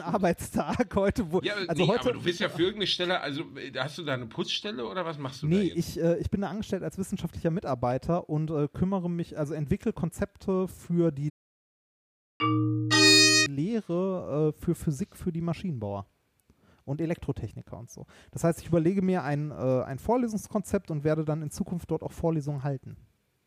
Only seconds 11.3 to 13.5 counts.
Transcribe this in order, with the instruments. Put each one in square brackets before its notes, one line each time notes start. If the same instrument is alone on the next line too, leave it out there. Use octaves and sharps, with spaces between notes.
[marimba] A#2 D#4
[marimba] D#4 G4 A5 [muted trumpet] D#5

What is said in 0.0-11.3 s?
Arbeitstag heute, wo Ja, also nee, heute, aber du bist ja für irgendeine Stelle, also äh, hast du da eine Putzstelle oder was machst du da Nee, ich, äh, ich bin da angestellt als wissenschaftlicher Mitarbeiter und äh, kümmere mich, also entwickle Konzepte für die